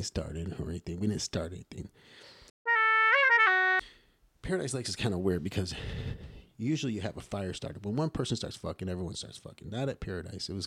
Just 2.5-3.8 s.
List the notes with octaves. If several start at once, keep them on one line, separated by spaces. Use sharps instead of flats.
A#4
A4
C#5
C5
A#4
A4
F#4